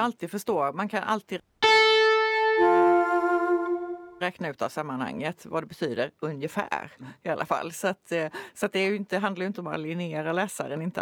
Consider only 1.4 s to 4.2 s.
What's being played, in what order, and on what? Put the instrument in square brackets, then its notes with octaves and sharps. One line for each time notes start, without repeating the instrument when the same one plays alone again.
[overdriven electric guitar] A4
[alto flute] F4